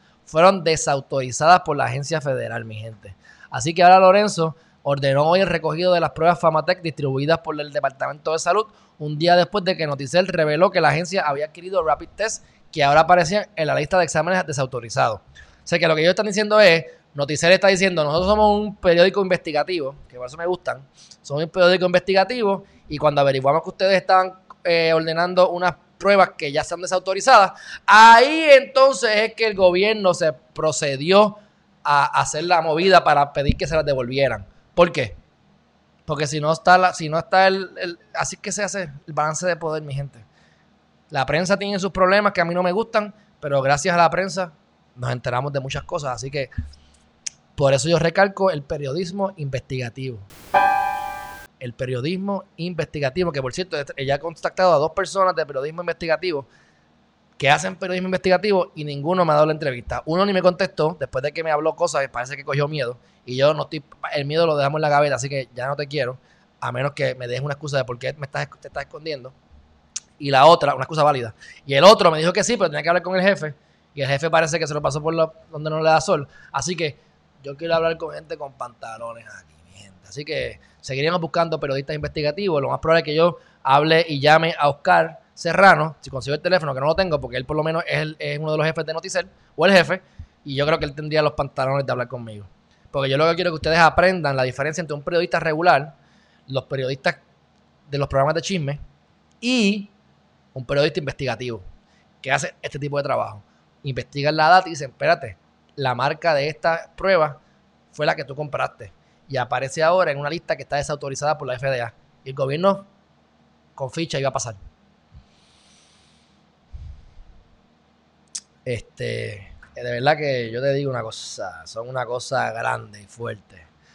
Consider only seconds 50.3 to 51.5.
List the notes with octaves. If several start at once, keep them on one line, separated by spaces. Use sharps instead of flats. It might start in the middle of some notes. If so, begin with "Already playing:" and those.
D5 G5 G#5 B5 G6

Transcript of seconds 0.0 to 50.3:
Fueron desautorizadas por la agencia federal, mi gente. Así que ahora Lorenzo ordenó hoy el recogido de las pruebas Famatec distribuidas por el Departamento de Salud, un día después de que Noticel reveló que la agencia había adquirido Rapid Test que ahora aparecían en la lista de exámenes desautorizados. O sea que lo que ellos están diciendo es, Noticel está diciendo, nosotros somos un periódico investigativo, que por eso me gustan, somos un periódico investigativo y cuando averiguamos que ustedes estaban eh, ordenando unas pruebas que ya están desautorizadas, ahí entonces es que el gobierno se procedió a hacer la movida para pedir que se las devolvieran. ¿Por qué? Porque si no está, la, si no está el, el, Así que se hace el balance de poder, mi gente. La prensa tiene sus problemas que a mí no me gustan, pero gracias a la prensa nos enteramos de muchas cosas. Así que por eso yo recalco el periodismo investigativo.